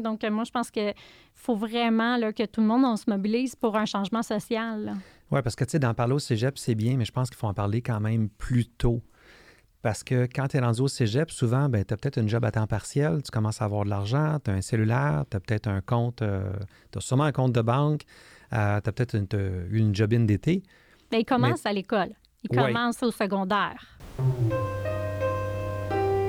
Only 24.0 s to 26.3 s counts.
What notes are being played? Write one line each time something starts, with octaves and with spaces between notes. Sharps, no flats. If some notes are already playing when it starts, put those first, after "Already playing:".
C3
B2
A2
G2 C5
D#5
C5
G4